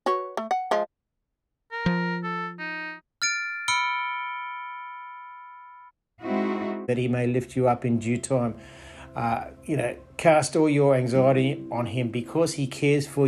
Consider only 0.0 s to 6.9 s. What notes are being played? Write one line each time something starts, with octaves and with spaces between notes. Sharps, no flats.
F#4 B4 C#5
A3
F#5
F3 G#3
A#4
F3
A4
D#4
F6 A6 D7
B5 E6 F6 C#7 D7 G7
G#3 C4 D#4 E4 F#4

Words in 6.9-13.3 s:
that He may lift you up in due time. Uh, you know, cast all your anxiety on Him because He cares for